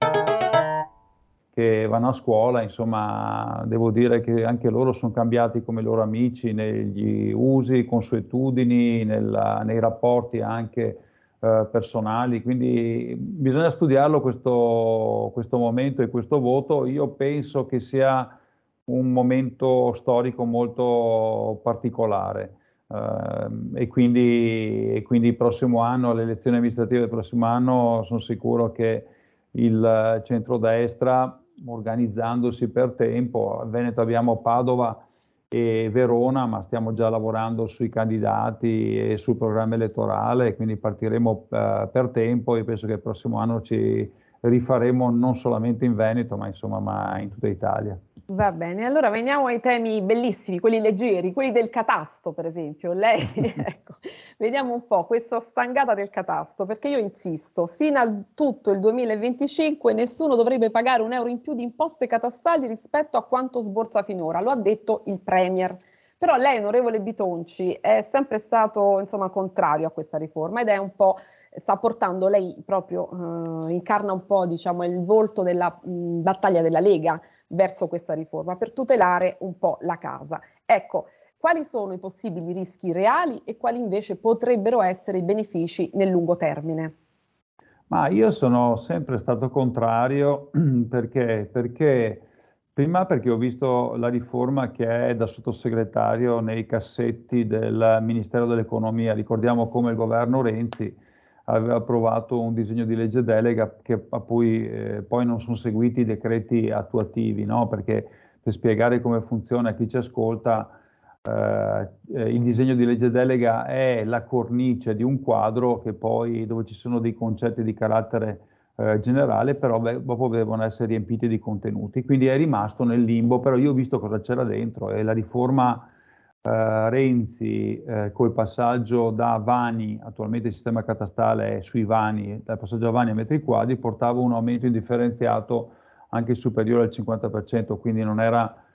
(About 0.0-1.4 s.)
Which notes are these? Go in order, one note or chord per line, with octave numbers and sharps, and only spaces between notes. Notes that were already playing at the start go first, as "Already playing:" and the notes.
D#3 A4
G#4
A3 G#4
F#4
D#3 E4